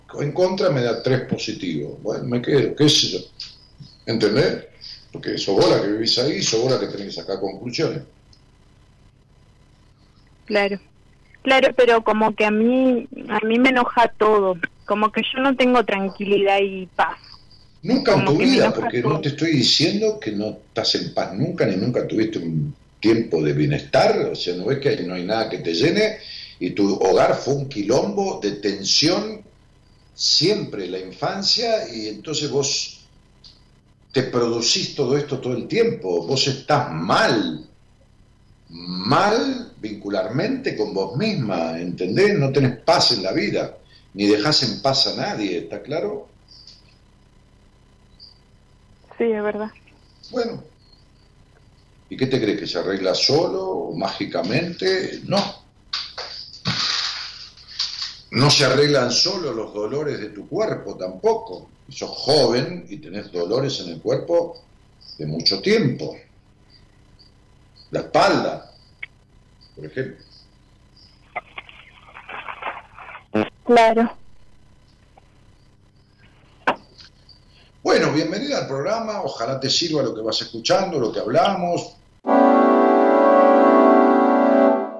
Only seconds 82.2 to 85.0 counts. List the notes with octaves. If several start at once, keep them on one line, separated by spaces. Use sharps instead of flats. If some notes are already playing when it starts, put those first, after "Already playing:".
A3 B3 C#4 D4 E4 G4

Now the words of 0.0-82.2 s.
en contra me da 3 positivo. Bueno, me quedo, qué sé yo. ¿Entendés? Porque sos vos la que vivís ahí, sos vos la que tenés que sacar conclusiones. Claro. Claro, pero como que a mí a mí me enoja todo, como que yo no tengo tranquilidad y paz. Nunca en Como tu que me vida, porque todo. no te estoy diciendo que no estás en paz nunca, ni nunca tuviste un tiempo de bienestar, o sea, no ves que no hay nada que te llene, y tu hogar fue un quilombo de tensión siempre, la infancia, y entonces vos te producís todo esto todo el tiempo, vos estás mal, mal vincularmente con vos misma, ¿entendés? No tenés paz en la vida, ni dejás en paz a nadie, ¿está claro? Sí, es verdad. Bueno, ¿y qué te crees? ¿Que se arregla solo o mágicamente? No. No se arreglan solo los dolores de tu cuerpo tampoco. Sos joven y tenés dolores en el cuerpo de mucho tiempo. La espalda, por ejemplo. Claro. Bueno, bienvenida al programa, ojalá te sirva lo que vas escuchando, lo que hablamos,